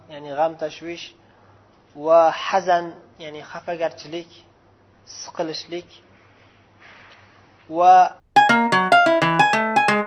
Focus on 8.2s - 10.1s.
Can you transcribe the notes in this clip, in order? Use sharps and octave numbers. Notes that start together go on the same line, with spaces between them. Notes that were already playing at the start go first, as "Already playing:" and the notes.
G#5
A#3
F#3
F5
E4
E3
G#5
A3
G#5
G#3